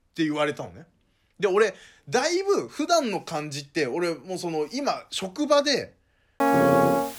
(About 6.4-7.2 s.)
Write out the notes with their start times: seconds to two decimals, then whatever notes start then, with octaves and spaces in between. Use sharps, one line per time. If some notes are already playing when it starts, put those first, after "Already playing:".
Already playing: A#3 C#4
6.51 G1 F2 C#3 F3